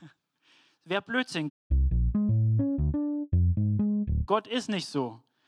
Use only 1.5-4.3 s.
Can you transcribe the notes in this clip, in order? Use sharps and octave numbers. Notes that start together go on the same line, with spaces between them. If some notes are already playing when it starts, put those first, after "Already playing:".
C2
A#1
G#3
A2
C#4
D2
D4
F2
G#2
G#3
D1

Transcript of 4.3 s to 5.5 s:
Gott ist nicht so.